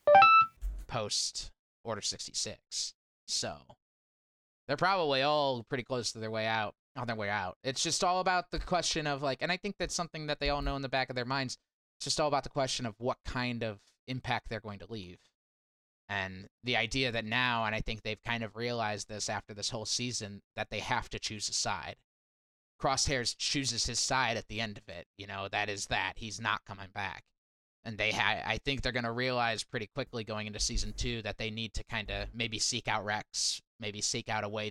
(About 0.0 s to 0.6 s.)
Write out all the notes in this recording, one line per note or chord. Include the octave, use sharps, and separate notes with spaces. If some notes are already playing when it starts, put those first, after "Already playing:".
D5
G5
E6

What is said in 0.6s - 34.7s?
post Order 66. So they're probably all pretty close to their way out, on their way out. It's just all about the question of like, and I think that's something that they all know in the back of their minds. It's just all about the question of what kind of impact they're going to leave. And the idea that now, and I think they've kind of realized this after this whole season, that they have to choose a side. Crosshairs chooses his side at the end of it. You know, that is that. He's not coming back. And they ha- I think they're going to realize pretty quickly going into season two that they need to kind of maybe seek out Rex, maybe seek out a way